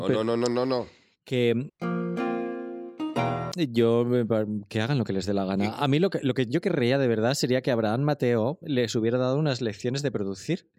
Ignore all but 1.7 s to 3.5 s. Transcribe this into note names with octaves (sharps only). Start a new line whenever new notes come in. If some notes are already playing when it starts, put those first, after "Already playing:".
F3 A#3
A#3 C4 F4
D#4
E2 B2 G#4 F5 G5 A#5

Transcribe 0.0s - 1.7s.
No, Pero no, no, no, no, no. Que